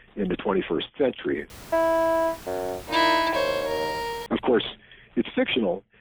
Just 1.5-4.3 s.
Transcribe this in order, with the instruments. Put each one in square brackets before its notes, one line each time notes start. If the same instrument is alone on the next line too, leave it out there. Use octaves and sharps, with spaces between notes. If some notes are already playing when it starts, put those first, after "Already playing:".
[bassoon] E4
F#2
[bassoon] A#2 [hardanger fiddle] D#4 E4
[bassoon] D#2 [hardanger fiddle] C5 C#5
[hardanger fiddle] A#4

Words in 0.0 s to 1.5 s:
in the 21st century.